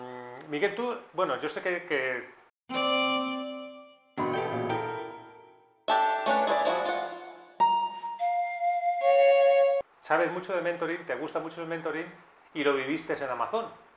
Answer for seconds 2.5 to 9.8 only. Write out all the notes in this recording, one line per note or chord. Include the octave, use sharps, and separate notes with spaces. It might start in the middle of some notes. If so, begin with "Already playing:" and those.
C4 D5
A1 B2 D#3 D4 B5
E2 G4 A4 G5
C#2 A#2
E4 A4 A#4 G5
D4 G4 A4 E5
A3 C#4 D4 B4
E4 G#4 C5 D5
F3 E4 F#4
F4 F#5
A#5
F5
C#5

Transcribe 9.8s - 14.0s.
sabes mucho de mentoring, te gusta mucho el mentoring y lo viviste en Amazon.